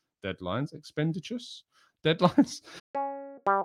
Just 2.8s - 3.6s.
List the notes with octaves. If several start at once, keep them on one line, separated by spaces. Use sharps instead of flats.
C#4
G3